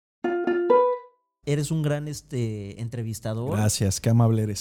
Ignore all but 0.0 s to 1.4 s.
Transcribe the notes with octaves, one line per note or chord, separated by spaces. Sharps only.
F4
F4
B4